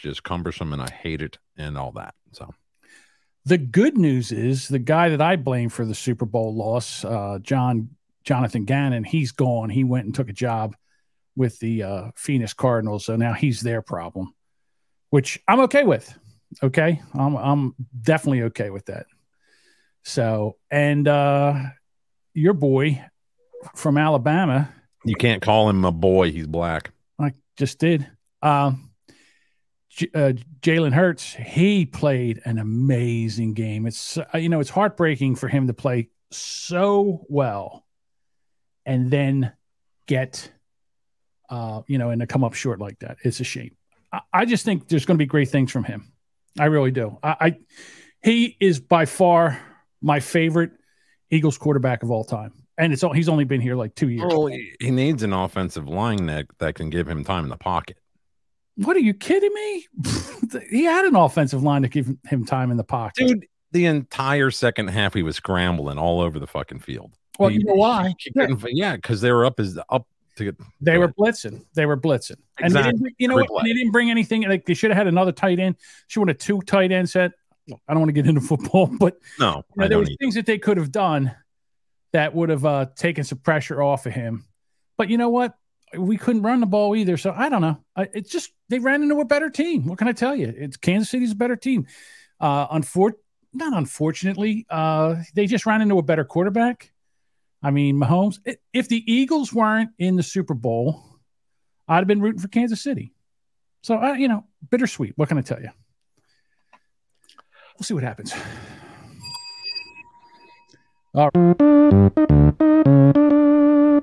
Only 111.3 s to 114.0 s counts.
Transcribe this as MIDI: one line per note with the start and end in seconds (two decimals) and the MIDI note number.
111.35 111.52 53
111.60 111.90 62
111.91 112.08 43
112.17 112.25 63
112.29 112.50 38
112.60 112.82 63
112.85 113.11 49
113.15 113.30 62
113.30 113.99 62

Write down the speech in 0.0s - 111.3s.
just cumbersome, and I hate it and all that. So The good news is the guy that I blame for the Super Bowl loss, uh, John Jonathan Gannon, he's gone. He went and took a job with the uh, Phoenix Cardinals, so now he's their problem, which I'm okay with. Okay, I'm I'm definitely okay with that. So, and uh, your boy from Alabama, you can't call him a boy; he's black. I just did. Um, J- uh, Jalen Hurts, he played an amazing game. It's uh, you know it's heartbreaking for him to play so well, and then get, uh, you know, and to come up short like that. It's a shame. I, I just think there's going to be great things from him. I really do. I, I he is by far my favorite Eagles quarterback of all time, and it's all, he's only been here like two years. Well, he needs an offensive line that that can give him time in the pocket. What are you kidding me? he had an offensive line to give him time in the pocket. Dude, the entire second half he was scrambling all over the fucking field. well, He- you know why? yeah, because they were up as up to get. They were blitzing. They were blitzing. And they didn't, you know what? They didn't bring anything. Like they should have had another tight end. Should have a two tight end set. I don't want to get into football, but No, you know, there was need. things that they could have done that would have uh, taken some pressure off of him. But you know what? We couldn't run the ball either. So I don't know. I, it's just they ran into a better team. What can I tell you? It's Kansas City's a better team. Uh, unfor- not unfortunately, uh, they just ran into a better quarterback. I mean, Mahomes. If the Eagles weren't in the Super Bowl, I'd have been rooting for Kansas City. So I, you know, bittersweet. What can I tell you? We'll see what happens. All